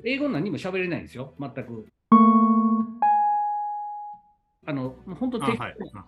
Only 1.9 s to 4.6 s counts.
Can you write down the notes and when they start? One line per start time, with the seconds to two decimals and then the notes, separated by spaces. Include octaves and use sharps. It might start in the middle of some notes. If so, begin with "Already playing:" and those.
2.12 A3 A#3 C#6
3.02 G#5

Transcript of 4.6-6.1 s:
あの本当適当、はい